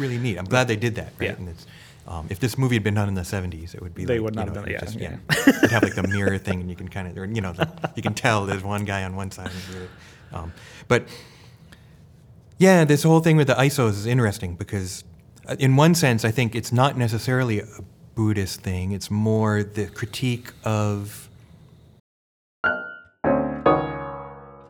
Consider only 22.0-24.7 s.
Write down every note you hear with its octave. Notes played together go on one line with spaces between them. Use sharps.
F6 F#6
D2 C4 C#4
C#2 D#3 C#5 F#5 D#6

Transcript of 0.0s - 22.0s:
really neat. I'm glad they did that, right? Yeah. Um, if this movie had been done in the 70s, it would be They like, would not you have know, done it, just, yeah, You'd have like the mirror thing, and you can kind of, you know, the, you can tell there's one guy on one side. Um, but yeah, this whole thing with the ISOs is interesting because, uh, in one sense, I think it's not necessarily a Buddhist thing. It's more the critique of